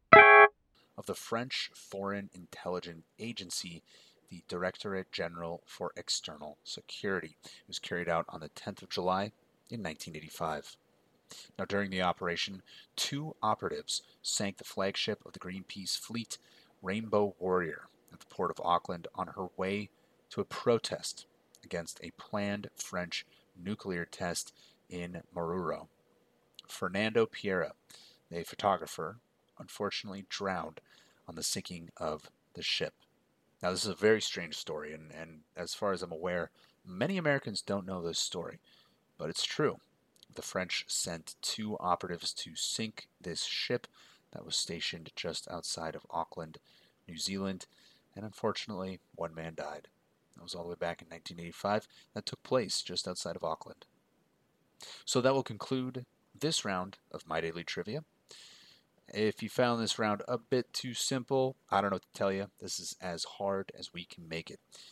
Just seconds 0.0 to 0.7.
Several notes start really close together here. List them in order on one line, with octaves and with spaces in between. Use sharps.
E5 G#4 G5 C#5